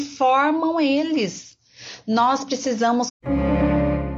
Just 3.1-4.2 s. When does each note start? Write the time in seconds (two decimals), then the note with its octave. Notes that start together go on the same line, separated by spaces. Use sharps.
3.26 C#2 C#3 F3 C#4
3.37 C#4
3.48 D4
3.60 D4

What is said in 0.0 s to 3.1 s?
formam eles. Nós precisamos